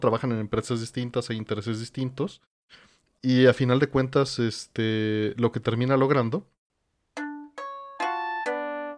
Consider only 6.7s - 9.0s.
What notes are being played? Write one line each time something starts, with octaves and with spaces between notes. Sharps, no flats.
D4
C#5
F4 F#4 A5
B3 D4